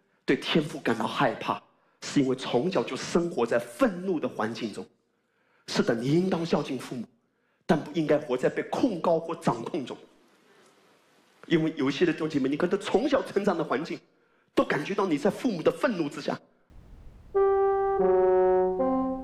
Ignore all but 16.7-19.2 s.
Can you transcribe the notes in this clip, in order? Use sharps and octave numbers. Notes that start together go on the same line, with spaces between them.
G4
F#3
C4